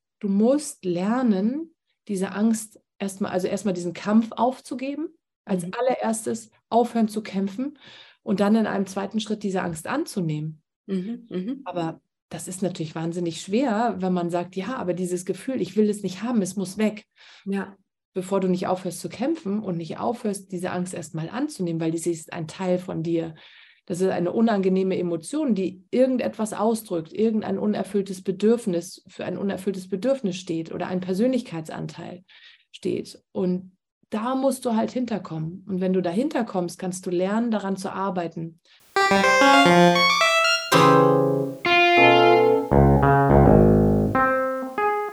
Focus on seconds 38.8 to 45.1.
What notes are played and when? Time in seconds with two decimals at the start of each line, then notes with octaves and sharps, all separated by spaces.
38.96 G4
39.11 G3
39.23 C5
39.41 C#4
39.53 F5
39.65 F3
39.95 C#6
40.10 D6
40.21 E5
40.44 F6
40.72 C#3 E3 E4 G4 G#4 C5
41.66 F4
41.97 B2 C#4 A4
42.72 C#2
43.03 C#3
43.30 C#2
43.46 G#1
44.15 C4
44.78 G#4